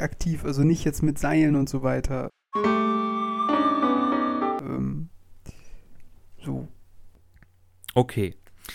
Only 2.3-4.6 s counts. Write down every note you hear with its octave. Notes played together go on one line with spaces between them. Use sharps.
G#3 C#6
G3 A3 D6
D4
C#4 D#4
B3 C#4
C#4 D#4
G4 A4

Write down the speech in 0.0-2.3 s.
aktiv, also nicht jetzt mit Seilen und so weiter.